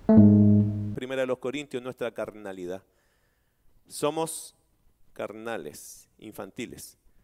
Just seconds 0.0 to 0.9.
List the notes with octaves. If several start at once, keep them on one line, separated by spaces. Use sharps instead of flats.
A3
G#2 G#3